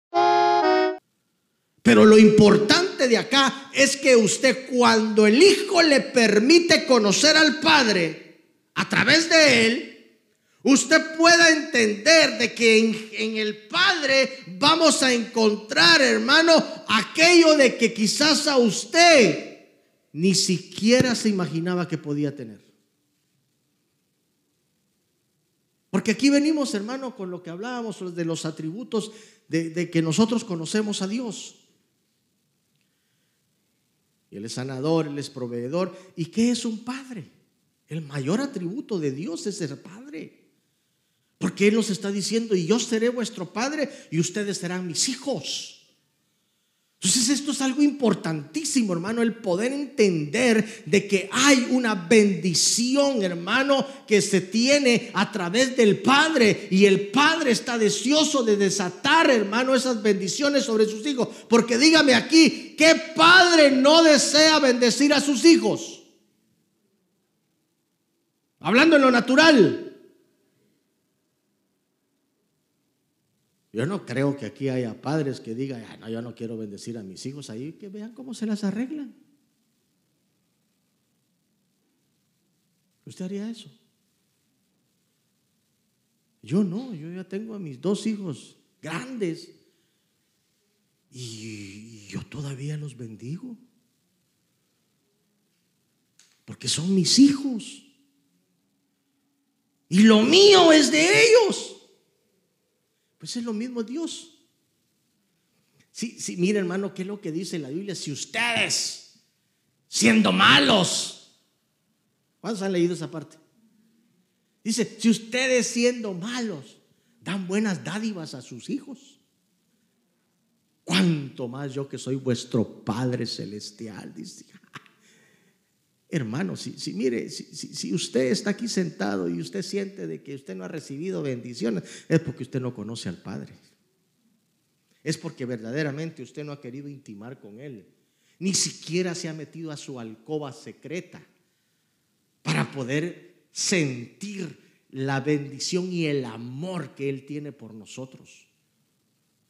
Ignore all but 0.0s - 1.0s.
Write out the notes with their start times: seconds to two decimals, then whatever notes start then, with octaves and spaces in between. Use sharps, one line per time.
0.15 F4 G#4
0.62 D#4 F#4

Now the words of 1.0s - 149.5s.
Pero lo importante de acá es que usted cuando el Hijo le permite conocer al Padre a través de él, usted pueda entender de que en, el Padre vamos a encontrar, hermano, aquello de que quizás a usted ni siquiera se imaginaba que podía tener. Porque aquí venimos, hermano, con lo que hablábamos de los atributos de que nosotros conocemos a Dios. Él es sanador, Él es proveedor. ¿Y qué es un padre? El mayor atributo de Dios es ser padre. Porque Él nos está diciendo, y yo seré vuestro padre y ustedes serán mis hijos. Entonces esto es algo importantísimo, hermano, el poder entender de que hay una bendición, hermano, que se tiene a través del Padre y el Padre está deseoso de desatar, hermano, esas bendiciones sobre sus hijos. Porque dígame aquí, ¿qué padre no desea bendecir a sus hijos? Hablando en lo natural. Yo no creo que aquí haya padres que digan, no, yo no quiero bendecir a mis hijos ahí, que vean cómo se las arreglan. ¿Usted haría eso? Yo no, yo ya tengo a mis dos hijos grandes y yo todavía los bendigo. Porque son mis hijos. Y lo mío es de ellos. Pues es lo mismo Dios. Sí, sí, mire hermano, ¿qué es lo que dice la Biblia? Si ustedes, siendo malos, ¿cuántos han leído esa parte? Dice, si ustedes siendo malos, dan buenas dádivas a sus hijos, cuánto más yo que soy vuestro Padre Celestial, dice. Hermano, si, si mire, si, si, usted está aquí sentado y usted siente de que usted no ha recibido bendiciones, es porque usted no conoce al Padre. Es porque verdaderamente usted no ha querido intimar con Él. Ni siquiera se ha metido a su alcoba secreta para poder sentir la bendición y el amor que Él tiene por nosotros.